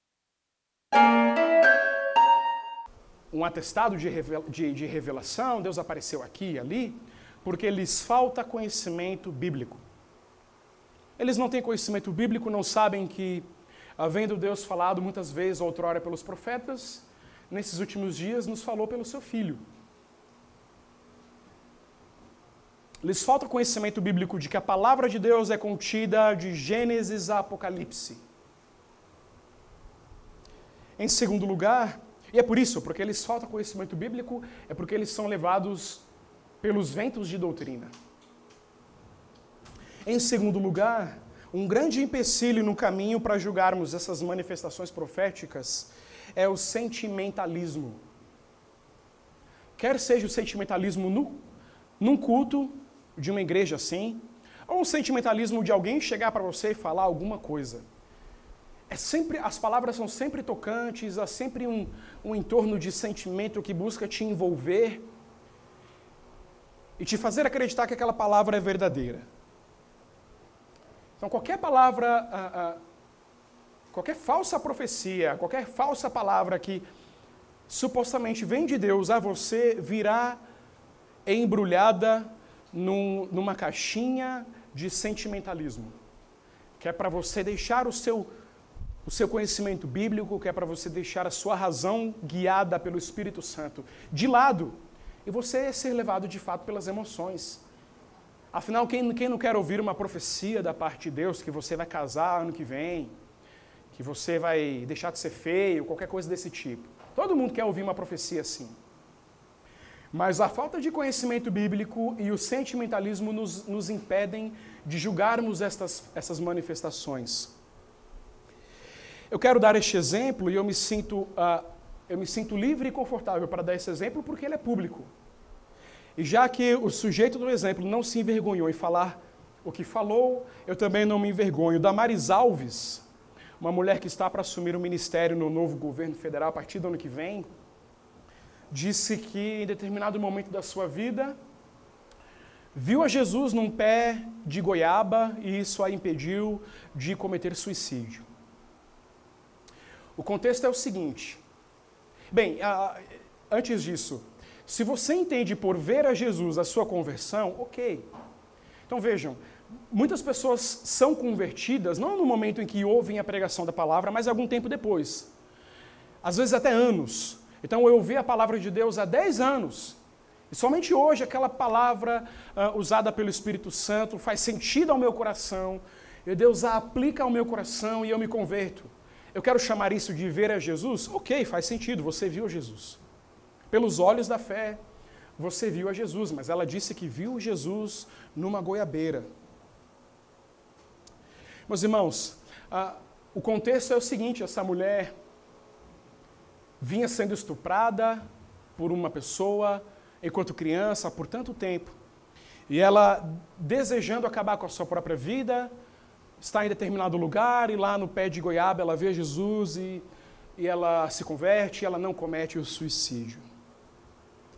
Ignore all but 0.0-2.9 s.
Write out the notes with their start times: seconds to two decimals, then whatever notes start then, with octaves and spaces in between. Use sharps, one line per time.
0.93 A#3 D5 G#5
1.36 E4
1.63 C#5 G6
2.16 A#5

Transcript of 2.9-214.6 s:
um atestado de, de, revelação, Deus apareceu aqui e ali, porque lhes falta conhecimento bíblico. Eles não têm conhecimento bíblico, não sabem que, havendo Deus falado muitas vezes outrora pelos profetas, nesses últimos dias nos falou pelo seu Filho. Lhes falta conhecimento bíblico de que a palavra de Deus é contida de Gênesis a Apocalipse. Em segundo lugar, e é por isso, porque eles faltam conhecimento bíblico, é porque eles são levados pelos ventos de doutrina. Em segundo lugar, um grande empecilho no caminho para julgarmos essas manifestações proféticas é o sentimentalismo. Quer seja o sentimentalismo no, num culto de uma igreja assim, ou um sentimentalismo de alguém chegar para você e falar alguma coisa é sempre, as palavras são sempre tocantes, há sempre um, um entorno de sentimento que busca te envolver e te fazer acreditar que aquela palavra é verdadeira. Então, qualquer palavra, ah, ah, qualquer falsa profecia, qualquer falsa palavra que supostamente vem de Deus a você virá embrulhada num, numa caixinha de sentimentalismo, que é para você deixar o seu o seu conhecimento bíblico, que é para você deixar a sua razão guiada pelo Espírito Santo de lado e você ser levado de fato pelas emoções. Afinal, quem, quem não quer ouvir uma profecia da parte de Deus que você vai casar ano que vem, que você vai deixar de ser feio, qualquer coisa desse tipo? Todo mundo quer ouvir uma profecia assim. Mas a falta de conhecimento bíblico e o sentimentalismo nos, nos impedem de julgarmos estas, essas manifestações. Eu quero dar este exemplo e eu me sinto, uh, eu me sinto livre e confortável para dar esse exemplo porque ele é público. E já que o sujeito do exemplo não se envergonhou em falar o que falou, eu também não me envergonho. Damaris Alves, uma mulher que está para assumir o um ministério no novo governo federal a partir do ano que vem, disse que em determinado momento da sua vida viu a Jesus num pé de goiaba e isso a impediu de cometer suicídio. O contexto é o seguinte. Bem, antes disso, se você entende por ver a Jesus a sua conversão, ok. Então vejam, muitas pessoas são convertidas não no momento em que ouvem a pregação da palavra, mas algum tempo depois. Às vezes até anos. Então eu ouvi a palavra de Deus há 10 anos. E somente hoje aquela palavra uh, usada pelo Espírito Santo faz sentido ao meu coração. E Deus a aplica ao meu coração e eu me converto. Eu quero chamar isso de ver a Jesus? Ok, faz sentido, você viu Jesus. Pelos olhos da fé, você viu a Jesus, mas ela disse que viu Jesus numa goiabeira. Meus irmãos, o contexto é o seguinte: essa mulher vinha sendo estuprada por uma pessoa enquanto criança por tanto tempo, e ela desejando acabar com a sua própria vida, está em determinado lugar e lá no pé de goiaba ela vê Jesus e, e ela se converte e ela não comete o suicídio.